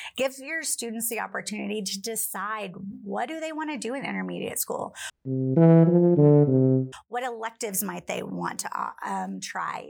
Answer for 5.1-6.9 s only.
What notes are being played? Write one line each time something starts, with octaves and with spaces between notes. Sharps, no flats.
C3
E3
F3
D3
C3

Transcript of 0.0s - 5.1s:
Give your students the opportunity to decide what do they want to do in intermediate school?